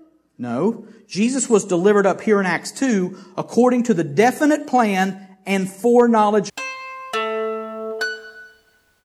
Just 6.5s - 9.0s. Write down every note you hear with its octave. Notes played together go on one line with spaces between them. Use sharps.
C5
A3
F#6